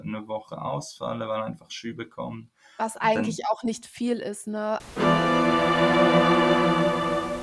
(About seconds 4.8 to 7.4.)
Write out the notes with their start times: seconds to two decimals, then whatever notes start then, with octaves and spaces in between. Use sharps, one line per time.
4.98 E3 F3 B3 D5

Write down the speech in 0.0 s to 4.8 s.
eine Woche ausfalle, weil einfach Schübe kommen. Was eigentlich dann, auch nicht viel ist, ne?